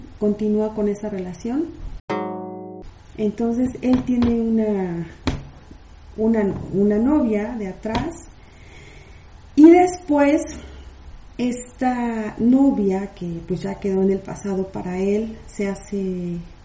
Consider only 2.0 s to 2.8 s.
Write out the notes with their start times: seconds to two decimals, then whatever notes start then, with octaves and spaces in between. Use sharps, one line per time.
2.10 G#2 F#3